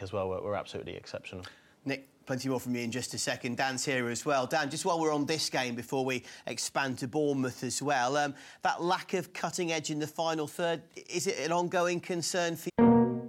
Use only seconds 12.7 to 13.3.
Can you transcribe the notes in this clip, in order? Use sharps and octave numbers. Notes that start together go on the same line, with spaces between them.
B2 G3 A#3